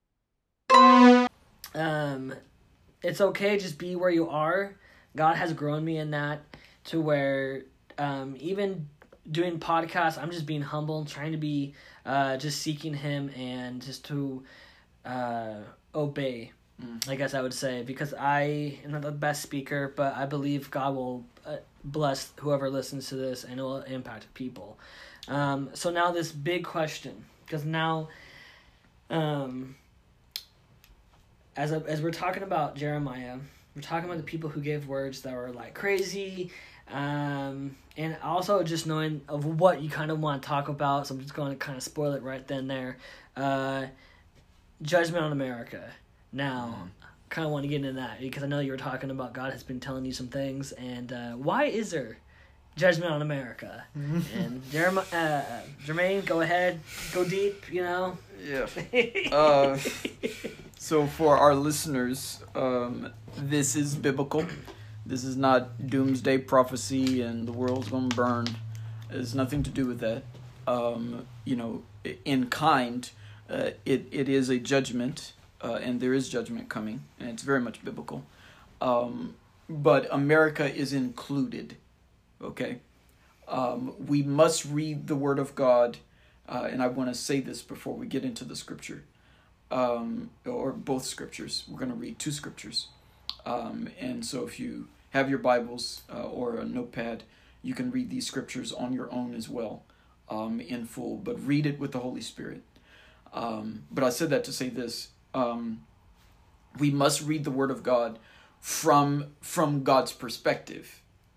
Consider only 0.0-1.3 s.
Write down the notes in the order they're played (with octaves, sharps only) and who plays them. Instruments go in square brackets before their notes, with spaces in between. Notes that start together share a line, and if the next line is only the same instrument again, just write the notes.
[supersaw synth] B3 [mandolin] C5 B5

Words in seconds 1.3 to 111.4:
um, it's okay, just be where you are. God has grown me in that to where um, even doing podcasts, I'm just being humble, trying to be uh, just seeking Him and just to. Uh, obey. Mm. I guess I would say because I am not the best speaker, but I believe God will uh, bless whoever listens to this and it will impact people. Um, so now this big question, because now, um, as a, as we're talking about Jeremiah, we're talking about the people who gave words that were like crazy, um, and also just knowing of what you kind of want to talk about. So I'm just going to kind of spoil it right then there. Uh, Judgment on America. Now, mm. kind of want to get into that because I know you were talking about God has been telling you some things, and uh, why is there Judgment on America? Mm-hmm. and Jeremiah, uh, Jermaine, go ahead, go deep. You know. Yeah. uh, so for our listeners, um, this is biblical. This is not doomsday prophecy and the world's going to burn. It has nothing to do with that. Um, you know, in kind, uh, it, it is a judgment, uh, and there is judgment coming, and it's very much biblical. Um, but America is included, okay? Um, we must read the Word of God, uh, and I want to say this before we get into the scripture, um, or both scriptures. We're going to read two scriptures. Um, and so if you have your Bibles uh, or a notepad, you can read these scriptures on your own as well um, in full, but read it with the Holy Spirit. Um, but I said that to say this: um, we must read the Word of God from from God's perspective.